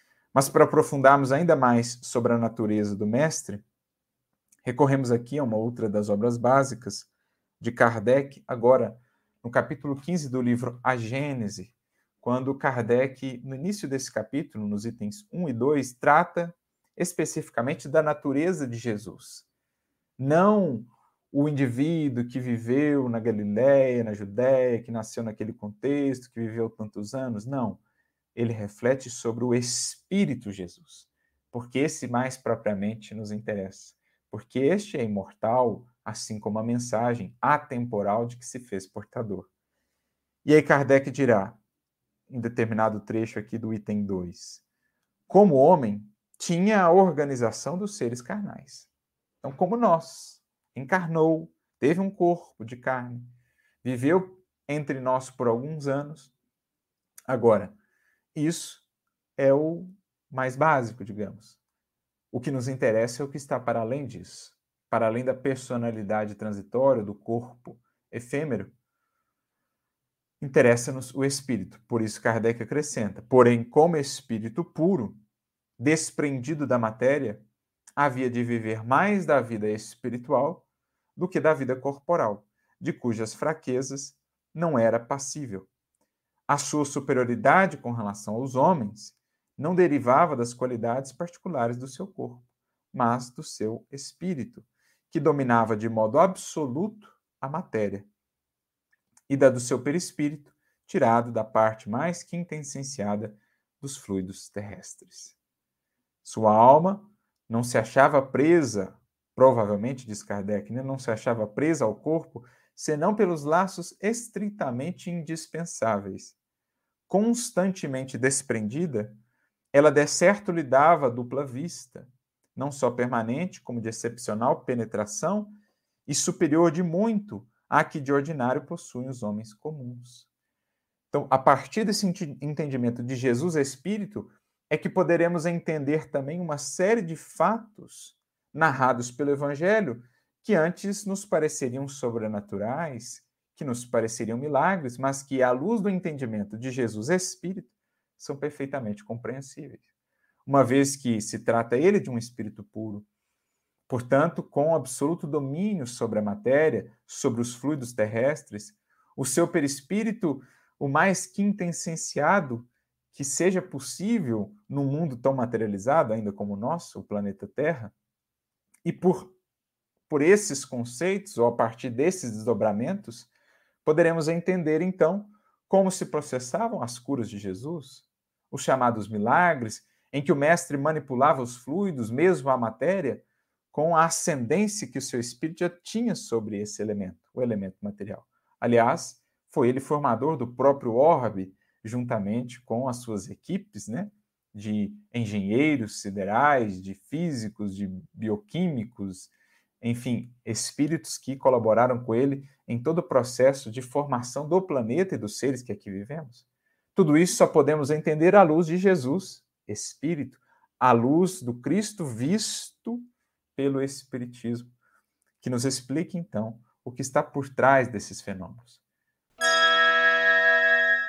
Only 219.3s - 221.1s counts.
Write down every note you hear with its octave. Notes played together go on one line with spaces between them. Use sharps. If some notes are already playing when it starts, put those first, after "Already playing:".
B3 E5 G#6 A#6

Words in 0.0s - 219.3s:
Mas para aprofundarmos ainda mais sobre a natureza do Mestre, recorremos aqui a uma outra das obras básicas, de Kardec, agora no capítulo 15 do livro A Gênese, quando Kardec, no início desse capítulo, nos itens 1 e 2, trata especificamente da natureza de Jesus. Não o indivíduo que viveu na Galiléia, na Judéia, que nasceu naquele contexto, que viveu tantos anos, não. Ele reflete sobre o Espírito Jesus, porque esse mais propriamente nos interessa. Porque este é imortal, assim como a mensagem atemporal de que se fez portador. E aí Kardec dirá: em determinado trecho aqui do item 2. Como homem, tinha a organização dos seres carnais. Então, como nós, encarnou, teve um corpo de carne, viveu entre nós por alguns anos. Agora, isso é o mais básico, digamos. O que nos interessa é o que está para além disso, para além da personalidade transitória do corpo efêmero. Interessa-nos o espírito. Por isso Kardec acrescenta: porém, como espírito puro, desprendido da matéria, havia de viver mais da vida espiritual do que da vida corporal, de cujas fraquezas não era passível. A sua superioridade com relação aos homens não derivava das qualidades particulares do seu corpo, mas do seu espírito, que dominava de modo absoluto a matéria, e da do seu perispírito, tirado da parte mais quintessenciada dos fluidos terrestres. Sua alma não se achava presa, provavelmente, diz Kardec, né? não se achava presa ao corpo, senão pelos laços estritamente indispensáveis. Constantemente desprendida, ela de certo lhe dava dupla vista, não só permanente, como de excepcional penetração, e superior de muito à que de ordinário possuem os homens comuns. Então, a partir desse entendimento de Jesus Espírito, é que poderemos entender também uma série de fatos narrados pelo Evangelho que antes nos pareceriam sobrenaturais, que nos pareceriam milagres, mas que, à luz do entendimento de Jesus Espírito, são perfeitamente compreensíveis. Uma vez que se trata ele de um espírito puro, portanto, com absoluto domínio sobre a matéria, sobre os fluidos terrestres, o seu perispírito, o mais quintessenciado que seja possível num mundo tão materializado ainda como o nosso, o planeta Terra, e por, por esses conceitos, ou a partir desses desdobramentos, poderemos entender então como se processavam as curas de Jesus, os chamados milagres, em que o mestre manipulava os fluidos, mesmo a matéria, com a ascendência que o seu espírito já tinha sobre esse elemento, o elemento material. Aliás, foi ele formador do próprio orbe, juntamente com as suas equipes, né, de engenheiros siderais, de físicos, de bioquímicos, enfim, espíritos que colaboraram com ele em todo o processo de formação do planeta e dos seres que aqui vivemos. Tudo isso só podemos entender à luz de Jesus, Espírito, à luz do Cristo visto pelo Espiritismo, que nos explique então o que está por trás desses fenômenos.